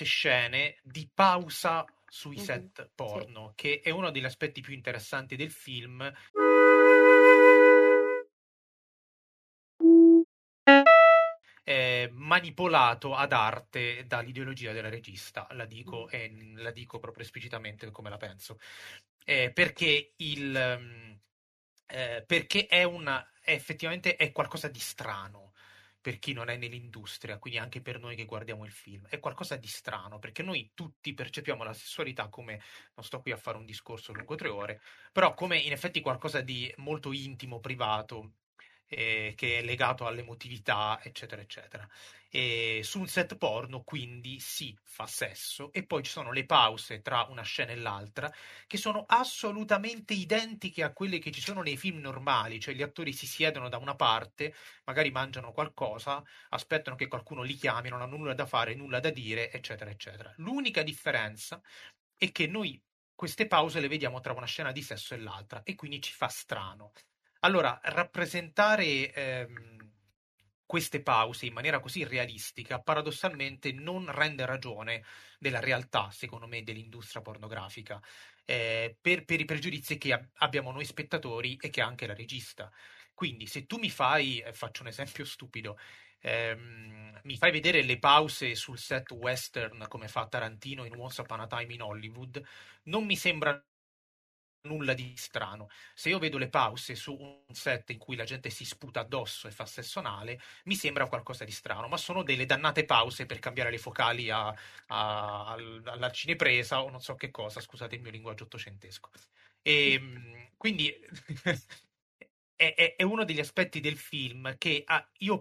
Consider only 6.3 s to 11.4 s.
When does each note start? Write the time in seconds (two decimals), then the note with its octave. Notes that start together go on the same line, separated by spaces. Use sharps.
6.37 D#4 G#4 B4
9.82 E4
10.67 C#4
10.86 E5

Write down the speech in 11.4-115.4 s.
eh, manipolato ad arte dall'ideologia della regista. La dico, Mhm, e la dico proprio esplicitamente come la penso. Eh, perché il, ehm, eh, perché è una, è effettivamente è qualcosa di strano. per chi non è nell'industria, quindi anche per noi che guardiamo il film. È qualcosa di strano, perché noi tutti percepiamo la sessualità come, non sto qui a fare un discorso lungo tre ore, però come in effetti qualcosa di molto intimo, privato, eh, che è legato all'emotività, eccetera, eccetera. E su un set porno, quindi, si fa sesso e poi ci sono le pause tra una scena e l'altra che sono assolutamente identiche a quelle che ci sono nei film normali, cioè gli attori si siedono da una parte, magari mangiano qualcosa, aspettano che qualcuno li chiami, non hanno nulla da fare, nulla da dire, eccetera, eccetera. L'unica differenza è che noi queste pause le vediamo tra una scena di sesso e l'altra e quindi ci fa strano. Allora, rappresentare ehm, queste pause in maniera così realistica, paradossalmente non rende ragione della realtà, secondo me, dell'industria pornografica, eh, per, per, i pregiudizi che ab- abbiamo noi spettatori e che ha anche la regista. Quindi, se tu mi fai, eh, faccio un esempio stupido, ehm, mi fai vedere le pause sul set western come fa Tarantino in Once Upon a Time in Hollywood, non mi sembra nulla di strano. Se io vedo le pause su un set in cui la gente si sputa addosso e fa sesso anale, mi sembra qualcosa di strano, ma sono delle dannate pause per cambiare le focali a, a, alla cinepresa o non so che cosa, scusate il mio linguaggio ottocentesco. E, ehm, quindi è, è, uno degli aspetti del film che ah, io ho